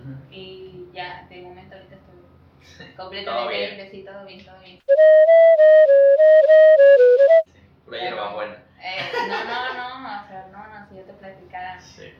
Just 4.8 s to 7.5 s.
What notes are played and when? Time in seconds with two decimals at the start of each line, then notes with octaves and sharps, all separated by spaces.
4.89 C#5
4.97 D#5
5.27 E5
5.57 D#5
5.87 C#5
6.18 D#5
6.43 C#5
6.47 D#5
6.78 C#5
6.98 B4
7.18 C#5
7.29 E5